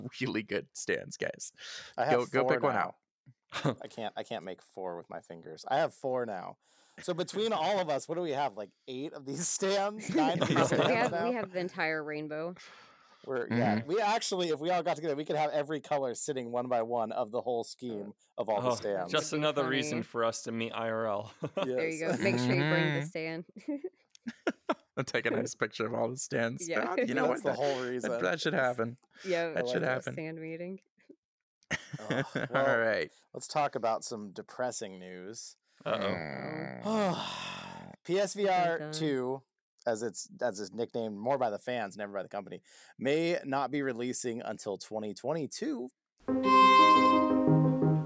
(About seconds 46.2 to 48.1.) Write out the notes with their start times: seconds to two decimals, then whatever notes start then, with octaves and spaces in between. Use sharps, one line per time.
46.28 C4
46.45 G3 C5
46.62 G3
46.79 D#4
46.96 C4
47.13 D#4
47.30 C4
47.47 D#3
47.64 C4
47.82 D#3